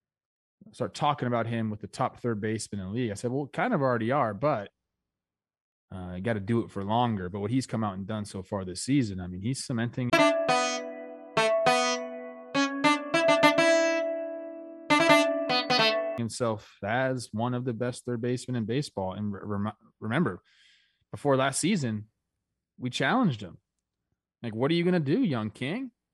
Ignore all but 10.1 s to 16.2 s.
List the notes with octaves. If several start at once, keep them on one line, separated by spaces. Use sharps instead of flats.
E4
D4
B3
A3
B3
C#4
D4
E4
D4
D4
E4
D4
E4
D4
B3
B3
A3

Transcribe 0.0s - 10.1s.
start talking about him with the top third baseman in the league? I said, well, kind of already are, but uh, got to do it for longer. But what he's come out and done so far this season, I mean, he's cementing